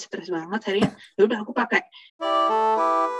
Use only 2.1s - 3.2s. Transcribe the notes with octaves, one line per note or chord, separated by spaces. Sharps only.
E4 G4 D5
A3 A4
E4 G4 B4